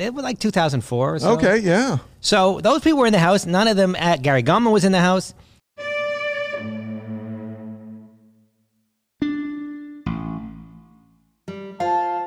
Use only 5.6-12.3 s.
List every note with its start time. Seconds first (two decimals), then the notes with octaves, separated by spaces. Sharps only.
5.79 D5
6.61 A2
9.22 D4
10.06 A1
11.48 G3
11.80 F4 C5 F5 A5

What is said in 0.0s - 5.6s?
It was like 2004 or so. Okay. Yeah. So those people were in the house. None of them. At Gary Gulman was in the house.